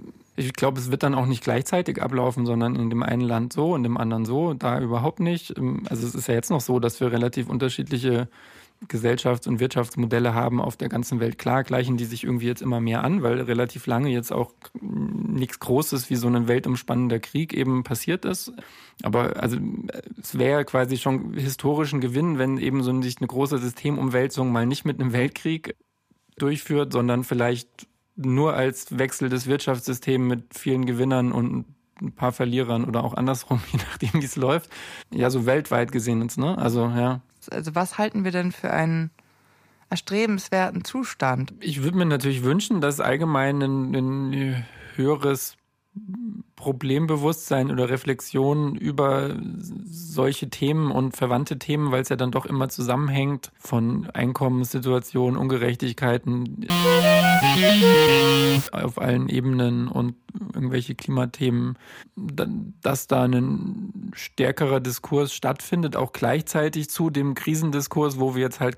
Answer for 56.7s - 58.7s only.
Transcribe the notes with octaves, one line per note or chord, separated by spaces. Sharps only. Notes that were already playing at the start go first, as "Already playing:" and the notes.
Already playing: F3
B4
D#5
F#5
C#3 G#5
F#3
D#5
G#3
F#3 A#4
D#3
C#3